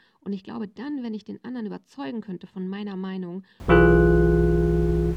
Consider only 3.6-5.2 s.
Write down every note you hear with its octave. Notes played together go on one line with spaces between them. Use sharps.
B1 E3 F4 G#4 F#6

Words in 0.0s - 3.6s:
Und ich glaube, dann, wenn ich den anderen überzeugen könnte von meiner Meinung,